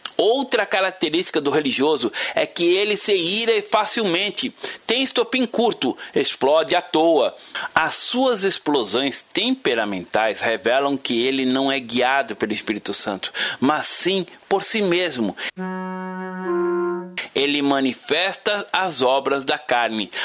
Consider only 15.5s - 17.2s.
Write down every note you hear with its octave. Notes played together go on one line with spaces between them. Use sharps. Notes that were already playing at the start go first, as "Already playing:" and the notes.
F#3
F4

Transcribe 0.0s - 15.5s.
Outra característica do religioso é que ele se ira facilmente, tem estopim curto, explode à toa. As suas explosões temperamentais revelam que ele não é guiado pelo Espírito Santo, mas sim por si mesmo.